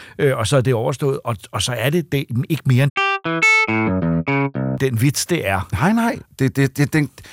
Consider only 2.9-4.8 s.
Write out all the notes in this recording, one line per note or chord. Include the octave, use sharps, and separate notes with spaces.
G4
E3
A4
A2
F#2
E2
C#3
C2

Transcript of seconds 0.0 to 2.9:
øh, og så er det overstået, og, og så er det, det ikke mere end